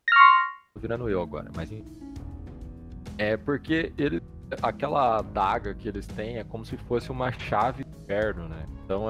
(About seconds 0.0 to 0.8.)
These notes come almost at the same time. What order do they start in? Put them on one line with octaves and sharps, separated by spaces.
A#6 F6 C#6 C6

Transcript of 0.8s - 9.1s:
virando eu agora, mas. É porque ele. Aquela adaga que eles têm é como se fosse uma chave inferno, né? Então